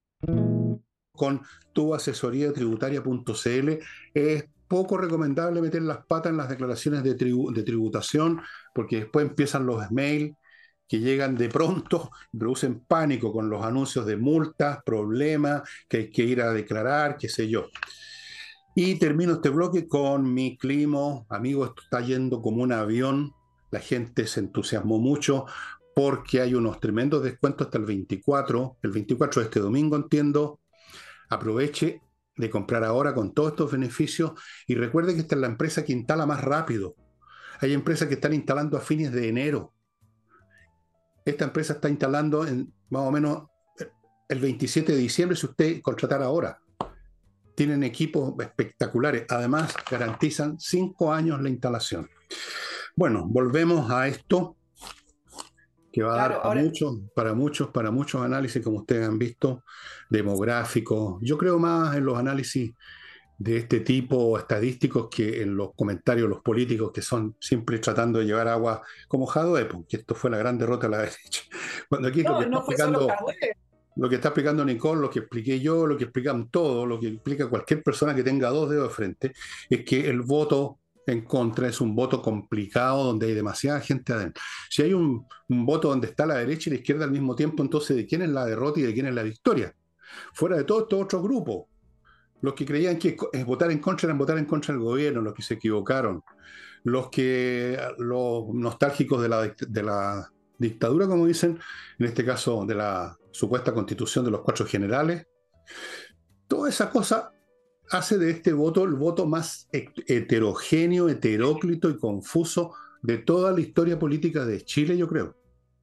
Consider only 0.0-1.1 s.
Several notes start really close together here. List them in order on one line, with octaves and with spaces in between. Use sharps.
D#3 E3 A#2 G#3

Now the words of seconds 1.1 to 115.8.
con tu asesoría tributaria.cl. Es poco recomendable meter las patas en las declaraciones de, tributación, porque después empiezan los mails que llegan de pronto producen pánico con los anuncios de multas, problemas, que hay que ir a declarar, qué sé yo. Y termino este bloque con mi clima. Amigo, esto está yendo como un avión la gente se entusiasmó mucho porque hay unos tremendos descuentos hasta el 24, el 24 de este domingo entiendo. Aproveche de comprar ahora con todos estos beneficios y recuerde que esta es la empresa que instala más rápido. Hay empresas que están instalando a fines de enero. Esta empresa está instalando en más o menos el 27 de diciembre si usted contratara ahora. Tienen equipos espectaculares. Además, garantizan cinco años la instalación. Bueno, volvemos a esto que va a dar para, muchos, para muchos, para muchos análisis, como ustedes han visto, demográficos. Yo creo más en los análisis de este tipo estadísticos que en los comentarios los políticos que son siempre tratando de llevar agua como Jadwe, que esto fue la gran derrota de la derecha. Cuando aquí lo, que está explicando, lo que está explicando Nicole, lo que expliqué yo, lo que explican todos, lo que explica cualquier persona que tenga dos dedos de frente, es que el voto en contra es un voto complicado donde hay demasiada gente adentro. Si hay un, voto donde está la derecha y la izquierda al mismo tiempo, entonces ¿de quién es la derrota y de quién es la victoria? Fuera de todo estos otros grupos. Los que creían que es votar en contra eran votar en contra del gobierno, los que se equivocaron. Los que, los nostálgicos de la, de la dictadura, como dicen, en este caso de la supuesta constitución de los cuatro generales. Toda esa cosa hace de este voto el voto más heterogéneo, heteróclito y confuso de toda la historia política de Chile, yo creo.